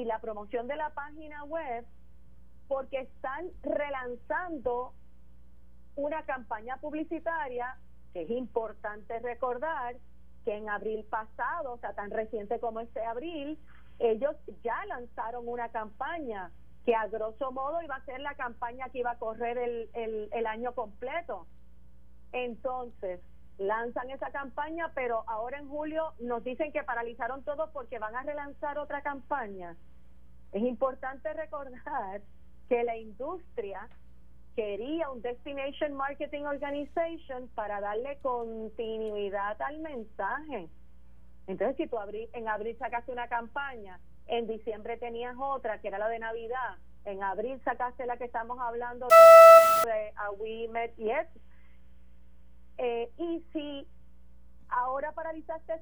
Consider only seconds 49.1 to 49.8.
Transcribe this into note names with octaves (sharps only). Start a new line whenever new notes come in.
E5